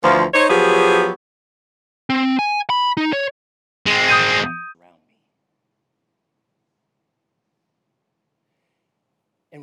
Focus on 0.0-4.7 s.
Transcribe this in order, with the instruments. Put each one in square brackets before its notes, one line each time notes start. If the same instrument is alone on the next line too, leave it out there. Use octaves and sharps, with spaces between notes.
[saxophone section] D2 E3 F3
D#4 C5 C#5
F3 F#3 B3 G4 G#4
[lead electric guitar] C4
G#5
B5
D#4
C#5
[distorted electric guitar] G#3 C4
[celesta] D#6 G6 D#7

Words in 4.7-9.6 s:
around me. And